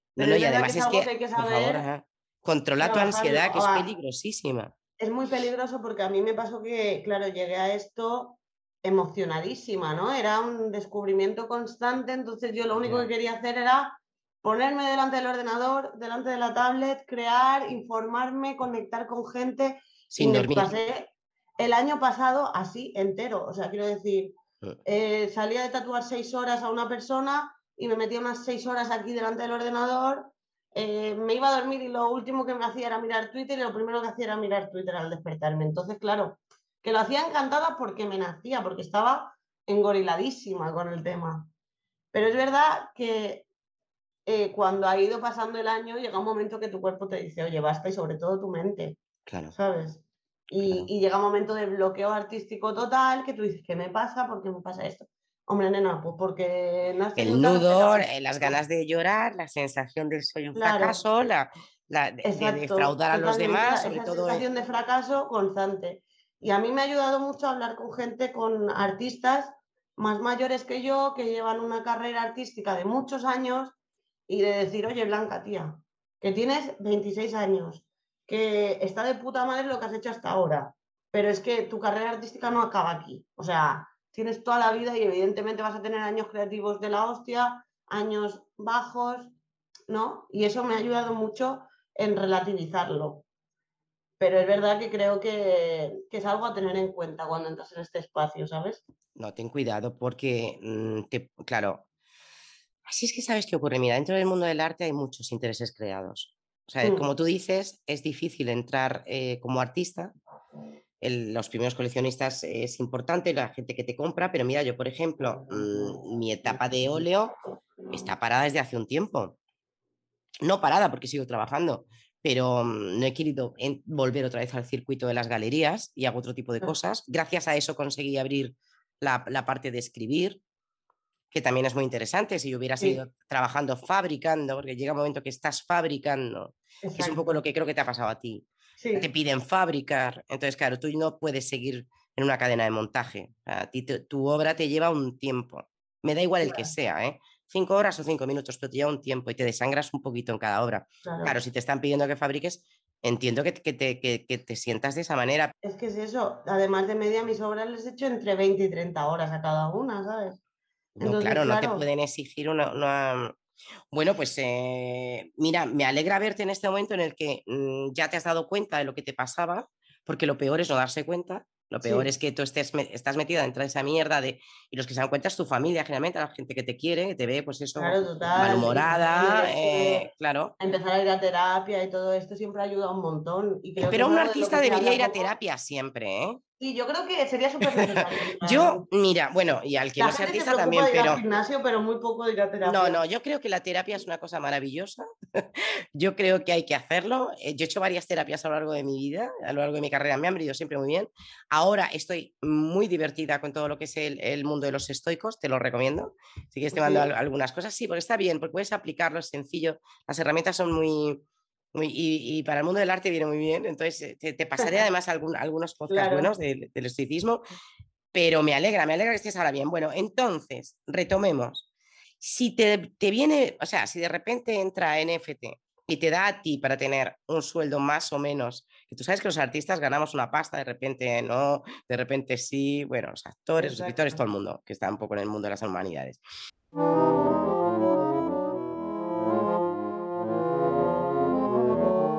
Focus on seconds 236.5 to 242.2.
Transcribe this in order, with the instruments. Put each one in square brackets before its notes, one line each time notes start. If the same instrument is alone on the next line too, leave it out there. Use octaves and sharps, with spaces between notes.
[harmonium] E3 D4
C3 D#4
E2 D4
G#3 D#4
F3 G4
A2 F4
F#3 E4
D4
C#3 D#4
F2 E4
F#3 D4
B2 D#4
E4
E2
G#3
F3
A2
G#3 F4
F3 F4
G#2 F4
G#3
F3
A2
E3 F4
C#3
E2
F3
C#3
F2
G#3 C4
B2
A#3
E2 A3
F#3 A3
D#3